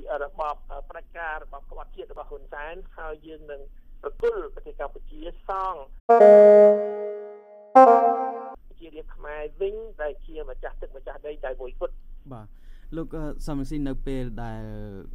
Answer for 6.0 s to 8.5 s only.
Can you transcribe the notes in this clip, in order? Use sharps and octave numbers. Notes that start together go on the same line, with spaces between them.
A#3
G#3
C4
A#3